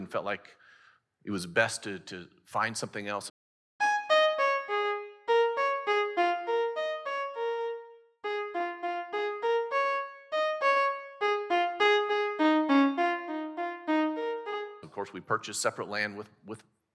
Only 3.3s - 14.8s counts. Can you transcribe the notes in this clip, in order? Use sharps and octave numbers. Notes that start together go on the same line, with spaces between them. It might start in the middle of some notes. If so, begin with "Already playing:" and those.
G#5
D#5
C#5
G#4
A#4
C#5
G#4
F4
A#4
D#5
C#5
A#4
G#4
F4
F4
G#4
A#4
C#5
D#5
C#5
G#4
F4
G#4
G#4
D#4
C#4
F4
D#4
F4
D#4
A#4
G#4